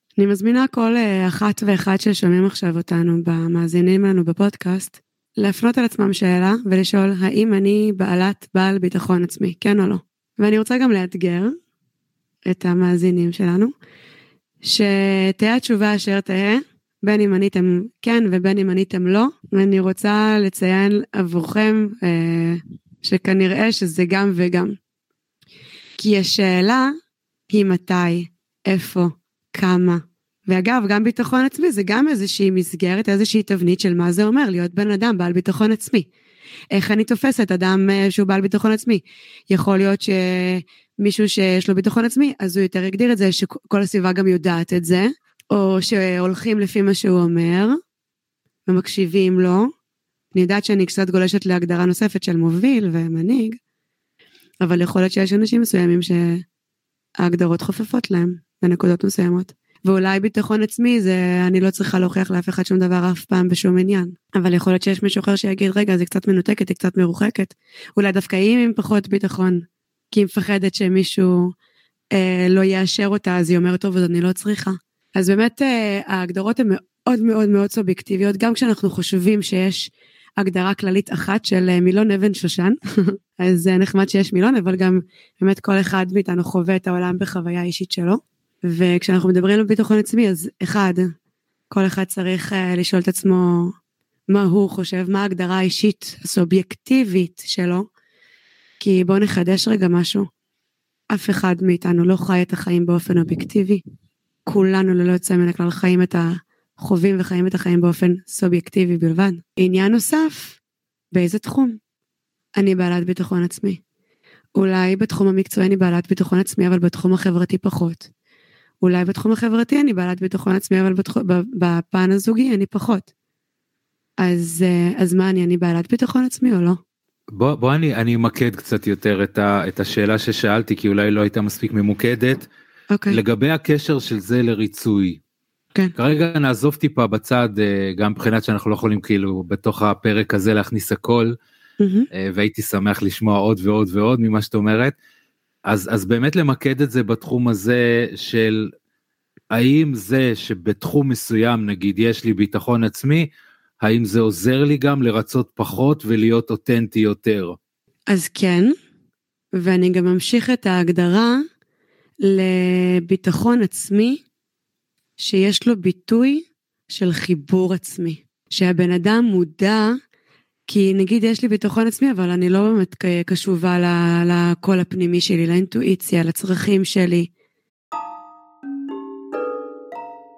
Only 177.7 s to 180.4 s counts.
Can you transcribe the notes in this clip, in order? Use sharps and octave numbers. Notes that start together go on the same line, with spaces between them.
D#4 F5 A5 A#5 D6 D#6
C#4
D#4 G4
D4 E4 G#4 A4 B4 D5
F5 A#5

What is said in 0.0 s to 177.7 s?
אני מזמינה כל אחת ואחד ששומעים עכשיו אותנו במאזינים לנו בפודקאסט, להפנות על עצמם שאלה ולשאול האם אני בעלת בעל ביטחון עצמי, כן או לא. ואני רוצה גם לאתגר את המאזינים שלנו, שתהיה התשובה אשר תהא, בין אם עניתם כן ובין אם עניתם לא, ואני רוצה לציין עבורכם אה, שכנראה שזה גם וגם. כי השאלה היא מתי, איפה, כמה. ואגב, גם ביטחון עצמי זה גם איזושהי מסגרת, איזושהי תבנית של מה זה אומר להיות בן אדם בעל ביטחון עצמי. איך אני תופסת אדם אה, שהוא בעל ביטחון עצמי. יכול להיות שמישהו שיש לו ביטחון עצמי, אז הוא יותר יגדיר את זה, שכל הסביבה גם יודעת את זה, או שהולכים לפי מה שהוא אומר, ומקשיבים לו. אני יודעת שאני קצת גולשת להגדרה נוספת של מוביל ומנהיג, אבל יכול להיות שיש אנשים מסוימים שההגדרות חופפות להם בנקודות מסוימות. ואולי ביטחון עצמי זה אני לא צריכה להוכיח לאף אחד שום דבר אף פעם בשום עניין. אבל יכול להיות שיש מישהו אחר שיגיד רגע זה קצת מנותקת היא קצת מרוחקת. אולי דווקא היא עם פחות ביטחון. כי היא מפחדת שמישהו אה, לא יאשר אותה אז היא אומרת טוב אז אני לא צריכה. אז באמת אה, ההגדרות הן מאוד מאוד מאוד סובייקטיביות גם כשאנחנו חושבים שיש הגדרה כללית אחת של אה, מילון אבן שושן, אז זה נחמד שיש מילון, אבל גם באמת כל אחד מאיתנו חווה את העולם בחוויה אישית שלו. וכשאנחנו מדברים על ביטחון עצמי, אז אחד, כל אחד צריך uh, לשאול את עצמו מה הוא חושב, מה ההגדרה האישית הסובייקטיבית שלו, כי בואו נחדש רגע משהו. אף אחד מאיתנו לא חי את החיים באופן אובייקטיבי. כולנו ללא יוצא מן הכלל חיים את ה... חווים וחיים את החיים באופן סובייקטיבי בלבד. עניין נוסף, באיזה תחום? אני בעלת ביטחון עצמי. אולי בתחום המקצועי אני בעלת ביטחון עצמי, אבל בתחום החברתי פחות. אולי בתחום החברתי אני בעלת ביטחון עצמי, אבל בתח... בפן הזוגי אני פחות. אז, אה, אז מה אני, אני בעלת ביטחון עצמי או לא? בוא, בוא אני, אני אמקד קצת יותר את, ה, את השאלה ששאלתי, כי אולי לא הייתה מספיק ממוקדת. אוקיי. לגבי הקשר של זה לריצוי. כן. כרגע נעזוב טיפה בצד אה, גם מבחינת שאנחנו לא יכולים כאילו בתוך הפרק הזה להכניס הכל. אה, והייתי שמח לשמוע עוד ועוד ועוד ממה שאת אומרת. אז אז באמת למקד את זה בתחום הזה של האם זה שבתחום מסוים נגיד יש לי ביטחון עצמי האם זה עוזר לי גם לרצות פחות ולהיות אותנטי יותר. אז כן, ואני גם אמשיך את ההגדרה לביטחון עצמי שיש לו ביטוי של חיבור עצמי. שהבן אדם מודע, כי נגיד יש לי ביטחון עצמי, אבל אני לא באמת קשובה לקול הפנימי שלי, לאינטואיציה, לצרכים שלי,